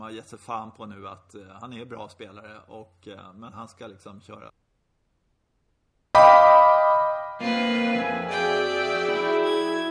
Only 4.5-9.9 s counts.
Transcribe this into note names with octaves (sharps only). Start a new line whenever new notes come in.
D#5 F5 G5 B5 D6
A#3 C4 F4 B4
F2 E5 G#5
F#4 G#4 D5 E5 G5
E4
G#6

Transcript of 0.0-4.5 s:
har gett sig fan på nu att eh, han är bra spelare och, eh, men han ska liksom köra